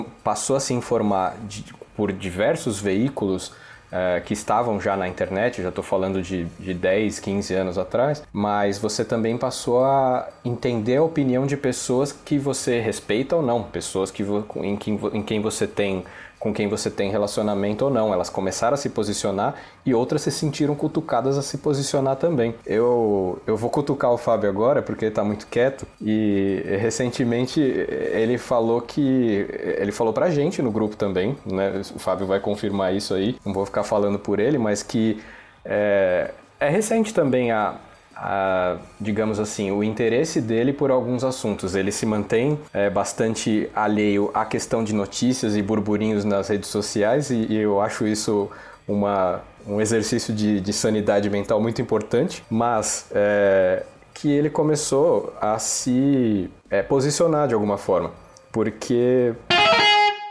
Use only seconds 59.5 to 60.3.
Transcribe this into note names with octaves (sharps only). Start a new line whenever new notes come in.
F4
G#4
E5
A#4
G#4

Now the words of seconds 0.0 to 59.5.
passou a se informar de, por diversos veículos é, que estavam já na internet, já estou falando de, de 10, 15 anos atrás, mas você também passou a entender a opinião de pessoas que você respeita ou não, pessoas que, em, quem, em quem você tem com quem você tem relacionamento ou não. Elas começaram a se posicionar e outras se sentiram cutucadas a se posicionar também. Eu, eu vou cutucar o Fábio agora porque ele está muito quieto e recentemente ele falou que ele falou pra gente no grupo também, né? O Fábio vai confirmar isso aí, não vou ficar falando por ele, mas que é, é recente também a, a, digamos assim, o interesse dele por alguns assuntos. Ele se mantém é, bastante alheio à questão de notícias e burburinhos nas redes sociais e, e eu acho isso uma, um exercício de, de, sanidade mental muito importante, mas é, que ele começou a se é, posicionar de alguma forma, porque